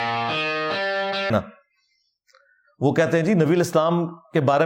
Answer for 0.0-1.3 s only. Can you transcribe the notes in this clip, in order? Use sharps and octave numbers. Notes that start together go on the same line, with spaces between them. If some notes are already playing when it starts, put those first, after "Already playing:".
Already playing: A#2
D#3
G3
G3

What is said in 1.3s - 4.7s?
نا۔ وہ کہتے ہیں جی نبی الاسلام کے بارے